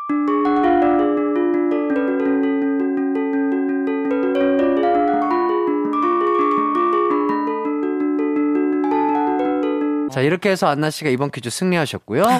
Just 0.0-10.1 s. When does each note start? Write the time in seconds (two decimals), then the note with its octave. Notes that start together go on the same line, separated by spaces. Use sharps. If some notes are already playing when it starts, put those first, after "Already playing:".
Already playing: D6
0.10 D4
0.28 G#4 C#6
0.45 D4 F#5
0.57 F#5
0.64 F4 F5
0.82 D4 D5
0.99 G#4
1.17 D4
1.36 F4
1.54 D4
1.71 A4 D5
1.90 C#4
1.96 B4
2.08 F#4
2.20 A4
2.25 C#4
2.43 A4
2.62 C#4
2.80 F#4
2.97 C#4
3.15 A4
3.33 C#4
3.52 F#4
3.69 C#4
3.87 A4
4.05 C#4
4.11 B4
4.23 F#4
4.35 C#5
4.41 C#4
4.59 F4 D5
4.77 G#4
4.83 F5
4.95 D4
5.08 F#5
5.13 A3
5.22 C#6
5.31 F4 B5
5.49 G#4
5.67 D4
5.85 A3
5.93 D6
6.03 F4 C#6
6.21 G#4
6.27 C#6
6.35 D6
6.39 D4 C#6
6.51 C#6
6.57 A3
6.75 F4 D6
6.93 G#4 C#6
7.10 D4 B5
7.29 A3 B5
7.47 A4
7.65 D4
7.83 F#4
8.00 D4
8.19 A4
8.36 D4
8.55 F#4
8.73 D4
8.84 G#5
8.91 A4 A5
9.09 D4
9.15 F#5
9.27 F#4
9.39 B4
9.45 D4
9.63 A4
9.81 D4